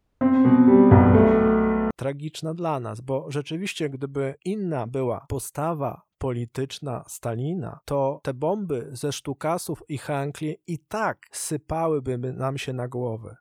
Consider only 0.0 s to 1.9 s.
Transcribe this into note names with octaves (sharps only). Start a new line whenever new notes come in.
C4
B2
G3
B1
A3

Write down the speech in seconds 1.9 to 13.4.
Tragiczna dla nas, bo rzeczywiście gdyby inna była postawa polityczna Stalina, to te bomby ze sztukasów i Hankli i tak sypałyby nam się na głowę.